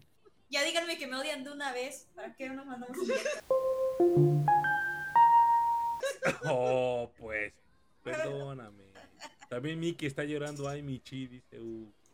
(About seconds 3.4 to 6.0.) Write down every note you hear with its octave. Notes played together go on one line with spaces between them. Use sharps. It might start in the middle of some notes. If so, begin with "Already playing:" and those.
C5
F4
D3
G#5
G6
A#5